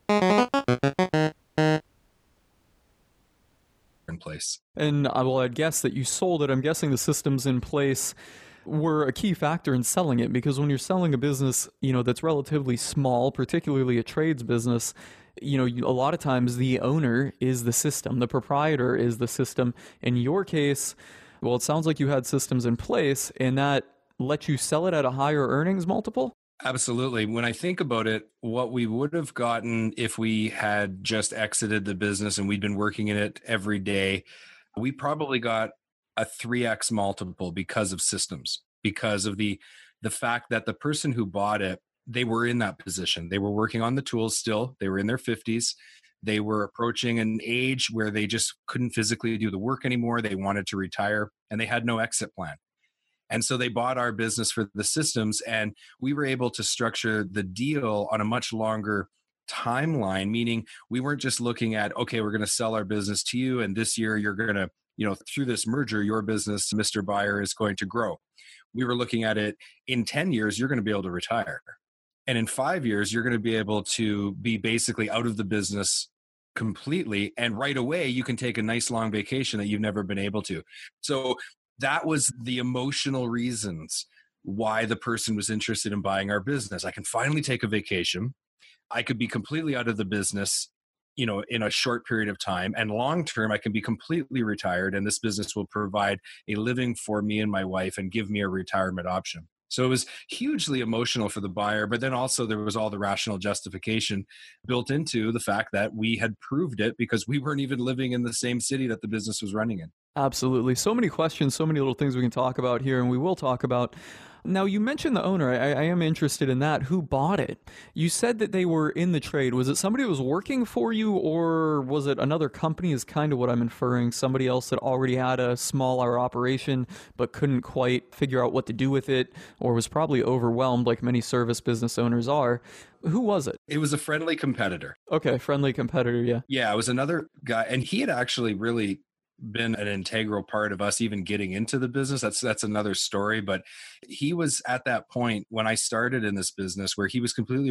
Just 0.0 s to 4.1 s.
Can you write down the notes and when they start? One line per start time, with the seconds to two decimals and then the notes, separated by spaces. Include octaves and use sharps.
0.09 G#3
0.22 F#3
0.30 G#3
0.38 B3
0.54 C#4
0.68 B2
0.83 C#3
0.99 F#3
1.13 D#3
1.58 D#3